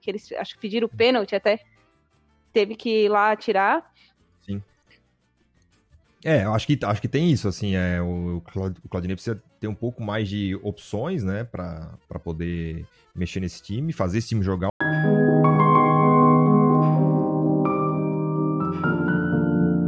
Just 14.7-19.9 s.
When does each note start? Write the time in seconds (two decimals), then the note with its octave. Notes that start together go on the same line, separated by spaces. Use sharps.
14.80 D#3 G#6
15.04 G#3 B3
15.28 D#3
15.44 C#6
15.52 G#3 B3
15.60 C6
15.75 D#3 C#6
15.99 G#3 B3
16.22 D#3
16.46 G#3 B3
16.70 D#3
16.95 G3 C4 D#4
17.17 D#3
17.42 G3 C4 D#4
17.65 D#3 D6
17.89 G3 C4 D#4
18.13 D#3
18.36 G3 C4 D#4
18.60 F2 E6
18.84 D3 F3 A#3 F6
19.08 F2 F#6
19.32 D3 F3 A#3
19.55 F2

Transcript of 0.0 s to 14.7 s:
que eles acho que pediram pênalti até teve que ir lá tirar. É, eu acho que, acho que tem isso, assim, é, o, o Claudinei precisa ter um pouco mais de opções, né, para poder mexer nesse time, fazer esse time jogar